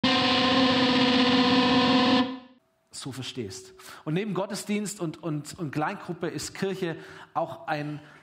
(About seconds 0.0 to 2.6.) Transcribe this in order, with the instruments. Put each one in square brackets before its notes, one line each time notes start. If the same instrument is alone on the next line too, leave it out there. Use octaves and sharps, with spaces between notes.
[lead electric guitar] B3 C4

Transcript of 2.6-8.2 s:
so verstehst. Und neben Gottesdienst und, und, und Kleingruppe ist Kirche auch ein,